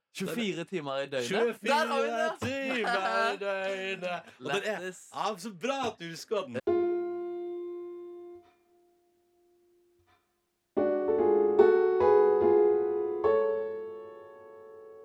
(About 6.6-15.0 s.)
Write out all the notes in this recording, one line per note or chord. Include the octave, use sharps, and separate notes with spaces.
F4
D4 F#4
A4
F4 G#4
F#4 A4
G#4 B4
F4 G#4
A4 C#5